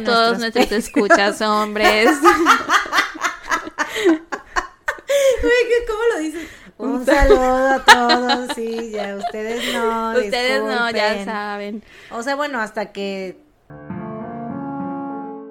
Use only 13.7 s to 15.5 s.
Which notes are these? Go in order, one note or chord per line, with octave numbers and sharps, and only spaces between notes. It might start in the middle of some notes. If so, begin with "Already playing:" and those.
Already playing: D2
F3 A3
D2 A#3
F3 C#4
F3
A3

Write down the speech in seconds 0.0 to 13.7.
todos nuestros escuchas, hombres. ¿Cómo lo dices? Un saludo a todos, sí, ya ustedes no. Ustedes no, ya saben. O sea, bueno, hasta que,